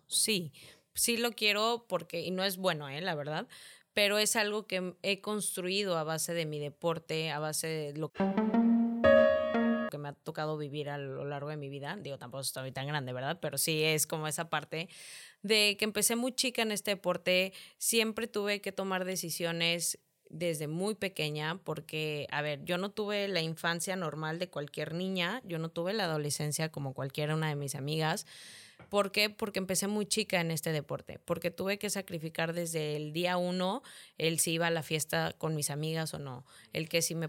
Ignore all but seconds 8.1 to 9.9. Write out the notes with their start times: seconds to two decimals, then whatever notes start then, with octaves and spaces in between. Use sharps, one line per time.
8.20 G3
8.37 A3
8.54 A#3
9.04 C#5 D#5
9.54 A#3